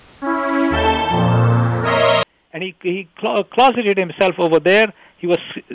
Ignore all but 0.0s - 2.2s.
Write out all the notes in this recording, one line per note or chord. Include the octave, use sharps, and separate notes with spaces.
C#4 E4
D#2 A4 A5 G6
F2 A#2
A#4 C#5 D#5 E5 A#5 C6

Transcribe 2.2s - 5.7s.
And he, he clo- closeted himself over there. He was,